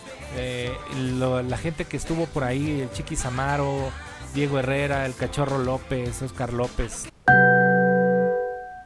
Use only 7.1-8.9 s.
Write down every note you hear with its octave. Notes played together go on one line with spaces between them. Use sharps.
C3 F#3 G4 A4 B4 F#5 G6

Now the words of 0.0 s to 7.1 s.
eh, la gente que estuvo por ahí, el Chiqui Samaro, Diego Herrera, el Cachorro López, Oscar López,